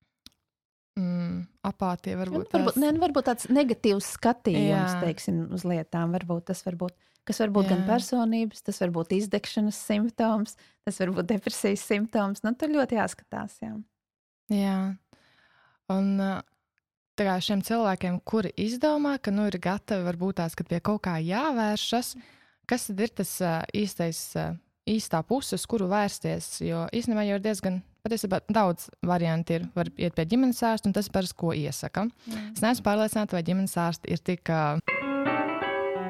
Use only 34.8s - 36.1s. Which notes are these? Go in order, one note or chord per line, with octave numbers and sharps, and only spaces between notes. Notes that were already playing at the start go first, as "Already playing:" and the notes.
C5 C#5
C#4
D4 D#4 G4 A4 C#5
E4
G4 C#5 B5
F#3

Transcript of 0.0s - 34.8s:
mm, apātija. Varbūt, nu, varbūt, ne, nu, varbūt tāds negatīvs skatījums teiksim, uz lietām. Varbūt tas var būt, kas var būt Jā. gan personības, tas var būt izdegšanas simptoms, tas var būt depresijas simptoms. Nu, tur ļoti jāskatās. Jā. Jā. Un tā kā šiem cilvēkiem, kuri izdomā, ka nu, ir gatavi varbūt tās, ka pie kaut kā jāvēršas, kas tad ir tas īstais, īstā puse, uz kuru vērsties? Jo īstenībā jau ir diezgan Patiesībā daudz variantu ir. Var iet pie ģimenes ārsta, un tas ir parasti, ko iesaka. Mm. Es neesmu pārliecināta, vai ģimenes ārsti ir tik,